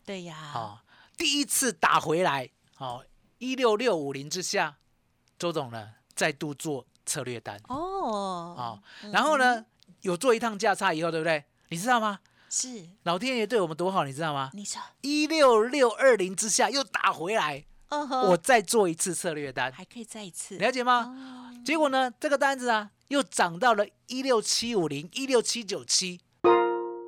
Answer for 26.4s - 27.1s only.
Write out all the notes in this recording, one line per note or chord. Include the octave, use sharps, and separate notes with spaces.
F4 A#4 D#6